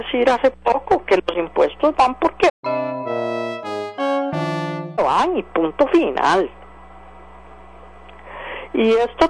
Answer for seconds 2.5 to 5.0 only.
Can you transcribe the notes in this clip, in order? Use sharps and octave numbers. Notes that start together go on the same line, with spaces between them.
C3 D4 D#5 B5
A#2 E5
G#2 G#4
C#4 C#5 F#5
D#3 F3 D4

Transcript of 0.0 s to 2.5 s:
decir hace poco que los impuestos van porque